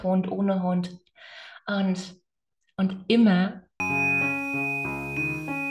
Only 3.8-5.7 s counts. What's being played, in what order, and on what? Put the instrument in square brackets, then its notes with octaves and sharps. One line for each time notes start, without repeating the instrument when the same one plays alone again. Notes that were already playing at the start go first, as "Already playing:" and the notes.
Already playing: [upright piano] F#2 [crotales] D#7
[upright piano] C#3
C#4
C#3
C#2
[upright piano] D#3 [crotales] D#7
[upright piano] C#4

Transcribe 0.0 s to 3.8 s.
Hund, ohne Hund und, und immer